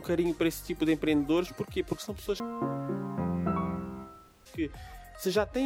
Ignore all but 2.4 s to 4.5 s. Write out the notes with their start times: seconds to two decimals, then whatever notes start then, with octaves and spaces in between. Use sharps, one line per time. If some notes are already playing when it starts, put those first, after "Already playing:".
Already playing: A#3 C6 E6
2.61 C#3
2.89 G3
3.18 F2
3.46 C2 E6
3.56 C#6